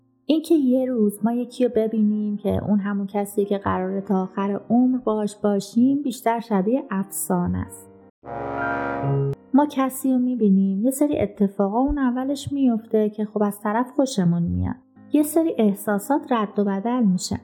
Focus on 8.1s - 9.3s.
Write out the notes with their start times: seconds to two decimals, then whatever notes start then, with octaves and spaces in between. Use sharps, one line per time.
8.25 C#2 A#2
8.58 F6 G6
9.03 C#3 G#4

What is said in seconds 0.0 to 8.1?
اینکه یه روز ما یکی رو ببینیم که اون همون کسی که قراره تا آخر عمر باش باشیم بیشتر شبیه افسانه است.